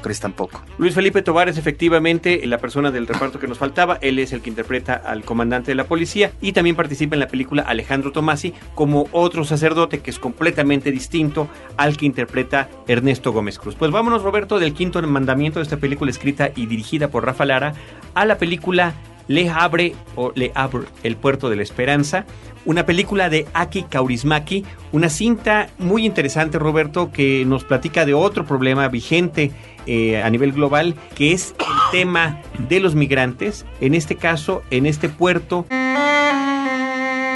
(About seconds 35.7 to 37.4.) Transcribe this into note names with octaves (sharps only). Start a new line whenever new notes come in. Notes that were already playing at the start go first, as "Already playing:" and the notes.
Already playing: C4
D4
C#4
C4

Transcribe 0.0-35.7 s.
crees tampoco. Luis Felipe Tobar es efectivamente la persona del reparto que nos faltaba. Él es el que interpreta al comandante de la policía y también participa en la película Alejandro Tomasi como otro sacerdote que es completamente distinto al que interpreta Ernesto Gómez Cruz. Pues vámonos Roberto del quinto mandamiento de esta película escrita y dirigida por Rafa Lara a la película Le Abre o Le Abre, El Puerto de la Esperanza, una película de Aki Kaurismaki, una cinta muy interesante, Roberto, que nos platica de otro problema vigente eh, a nivel global, que es el tema de los migrantes. En este caso, en este puerto,